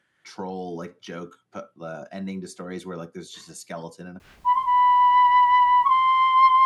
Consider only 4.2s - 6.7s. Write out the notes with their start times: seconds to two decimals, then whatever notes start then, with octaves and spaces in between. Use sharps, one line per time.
4.45 B5
4.55 C6
4.66 B5
5.85 C#6
5.89 C6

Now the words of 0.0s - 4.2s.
troll like joke uh, ending to stories where like there's just a skeleton in a